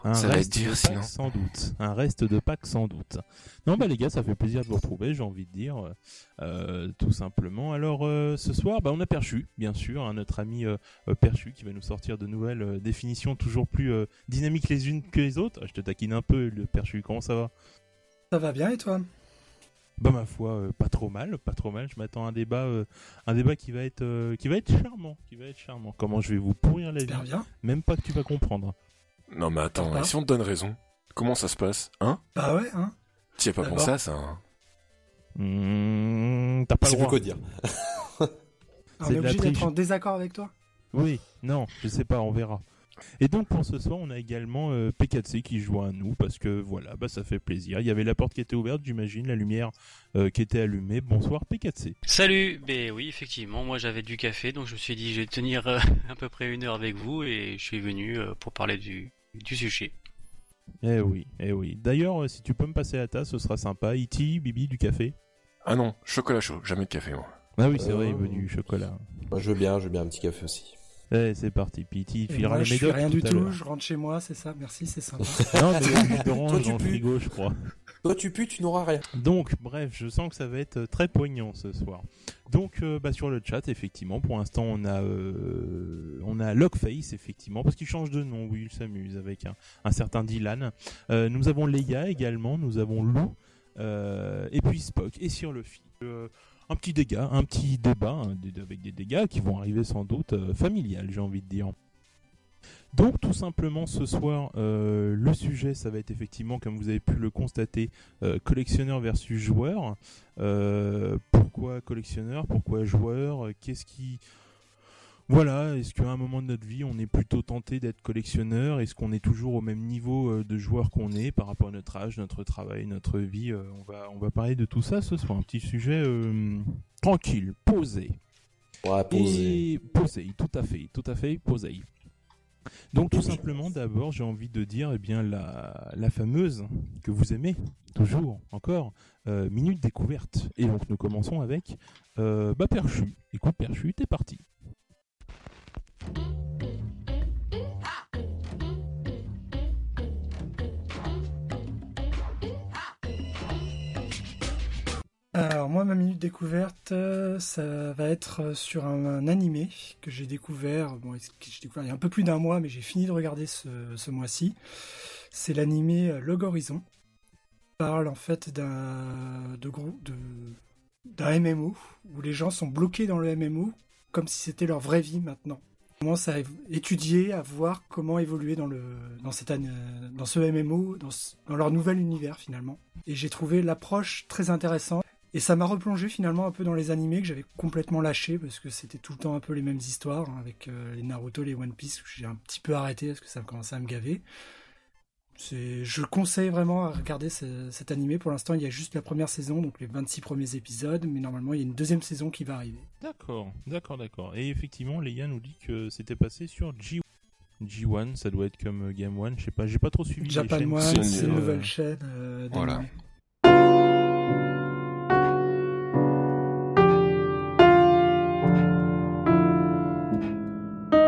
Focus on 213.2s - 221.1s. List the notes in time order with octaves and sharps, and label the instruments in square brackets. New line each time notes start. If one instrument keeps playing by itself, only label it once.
[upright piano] C#3 F#3 B3 D4 [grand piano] F4
[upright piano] C#3 F#3 B3 D4
[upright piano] C#3 F#3 B3 D4 [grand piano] F#4
[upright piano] C#3 F#3 B3 D4
[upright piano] F1 F2 D3 [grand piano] G4
[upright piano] F1 F2 D3 [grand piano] F4
[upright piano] F1 F2 D3
[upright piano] F1 F2 D3 [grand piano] E4
[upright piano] A1 G#2 E3
[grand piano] D#4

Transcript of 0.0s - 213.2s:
Un Ça va reste être dur, de sinon. Sans doute. Un reste de Pâques sans doute. Non bah les gars, ça fait plaisir de vous retrouver, j'ai envie de dire, euh, tout simplement. Alors euh, ce soir, bah on a Perchu, bien sûr, hein, notre ami euh, euh, Perchu qui va nous sortir de nouvelles euh, définitions toujours plus euh, dynamiques les unes que les autres. Ah, Je te taquine un peu, le Perchu. Comment ça va? Ça va bien et toi? Bah ma foi, euh, pas trop mal, pas trop mal. Je m'attends à un débat, euh, un débat qui va être, euh, qui va être charmant, qui va être charmant. Comment je vais vous pourrir la vie? Super bien. Même pas que tu vas comprendre. Non mais attends, et si on te donne raison, comment ça se passe Hein Bah ouais, hein. Tu y as pas D'abord. pensé à ça hein Mmh, T'as pas le C'est plus droit. quoi dire. On C'est est de la obligé d'être triche. en désaccord avec toi Oui, non, je sais pas, on verra. Et donc pour ce soir, on a également euh, P4C qui joue à nous parce que voilà, bah ça fait plaisir. Il y avait la porte qui était ouverte, j'imagine, la lumière euh, qui était allumée. Bonsoir P4C. Salut, ben oui, effectivement, moi j'avais du café, donc je me suis dit je vais tenir euh, à peu près une heure avec vous et je suis venu euh, pour parler du, du sujet. Eh oui, eh oui. D'ailleurs, euh, si tu peux me passer la tasse, ce sera sympa. Iti, Bibi, du café. Ah non, chocolat chaud, jamais de café moi. Ah oui, c'est Euh, vrai, il veut du chocolat. Moi, je veux bien, je veux bien un petit café aussi. Eh, c'est parti. Puis Iti, il filera moi, les je fais médocs rien du tout à tout, l'heure. je rentre chez moi, c'est ça, merci, c'est sympa. Non, mais il y a d'orange dans le frigo, je crois. Toi, tu pues, tu n'auras rien. Donc, bref, je sens que ça va être euh, très poignant ce soir. Donc, euh, bah, sur le chat, effectivement, pour l'instant, on a, euh, on a Lockface, effectivement, parce qu'il change de nom. Oui, il s'amuse avec un, un certain Dylan. Euh, nous avons Leia également, nous avons Lou, euh, et puis Spock. Et sur le fil, euh, un petit dégât, un petit débat hein, avec des dégâts qui vont arriver sans doute euh, familial, j'ai envie de dire. Donc tout simplement ce soir, euh, le sujet ça va être effectivement, comme vous avez pu le constater, euh, collectionneur versus joueur. Pourquoi collectionneur? Pourquoi joueur? Qu'est-ce qui... Voilà, est-ce qu'à un moment de notre vie, on est plutôt tenté d'être collectionneur? Est-ce qu'on est toujours au même niveau euh, de joueur qu'on est par rapport à notre âge, notre travail, notre vie Euh, On va, on va parler de tout ça ce soir. Un petit sujet euh, tranquille, posé. Ouais, poser. Et posé, tout à fait, tout à fait, posé. Donc tout simplement, d'abord, j'ai envie de dire, eh bien, la, la fameuse que vous aimez toujours, encore, euh, minute découverte. Et donc nous commençons avec, euh, bah Perchu. Écoute Perchu, t'es parti. Alors moi, ma minute découverte, euh, ça va être euh, sur un, un animé que j'ai découvert, bon, j'ai découvert il y a un peu plus d'un mois, mais j'ai fini de regarder ce, mois-ci. C'est l'animé euh, Log Horizon. Parle en fait d'un d'un MMO où les gens sont bloqués dans le MMO comme si c'était leur vraie vie maintenant. Commence à étudier, à voir comment évoluer dans le dans cette an- dans ce MMO, dans, ce- dans leur nouvel univers finalement. Et j'ai trouvé l'approche très intéressante. Et ça m'a replongé finalement un peu dans les animés que j'avais complètement lâché parce que c'était tout le temps un peu les mêmes histoires hein, avec euh, les Naruto, les One Piece j'ai un petit peu arrêté parce que ça commençait à me gaver. Je conseille vraiment à regarder ce- cet animé. Pour l'instant, il y a juste la première saison, donc les 26 premiers épisodes, mais normalement, il y a une deuxième saison qui va arriver. D'accord, d'accord, d'accord. Et effectivement, Léa nous dit que c'était passé sur G. G1, ça doit être comme Game One, je sais pas, j'ai pas trop suivi. les Japan chaînes. One, C'est une- nouvelle chaîne. euh, Voilà.